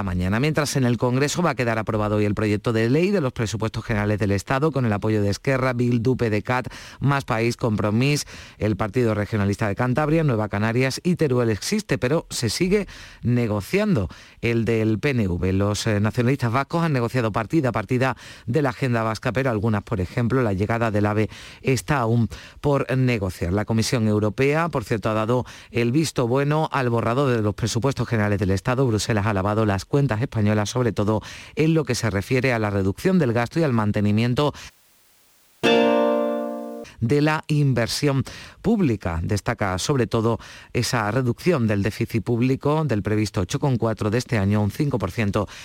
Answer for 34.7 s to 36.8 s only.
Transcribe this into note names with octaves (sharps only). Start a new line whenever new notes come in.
A#3 D4 C5 A5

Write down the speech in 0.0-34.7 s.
mañana. Mientras en el Congreso va a quedar aprobado hoy el proyecto de ley de los presupuestos generales del Estado con el apoyo de Esquerra, Bildu, PDCAT, Más País, Compromís, el Partido Regionalista de Cantabria, Nueva Canarias y Teruel existe, pero se sigue negociando el del PNV. Los eh, nacionalistas vascos han negociado partida a partida de la agenda vasca, pero algunas, por ejemplo, la llegada del AVE está aún por negociar. La Comisión Europea, por cierto, ha dado el visto bueno al borrador de los presupuestos generales del Estado. Bruselas ha lavado las cuentas españolas, sobre todo en lo que se refiere a la reducción del gasto y al mantenimiento